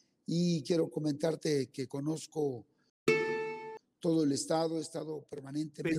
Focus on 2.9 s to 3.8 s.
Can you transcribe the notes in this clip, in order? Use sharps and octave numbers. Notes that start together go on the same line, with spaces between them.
A4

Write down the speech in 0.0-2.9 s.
y quiero comentarte que conozco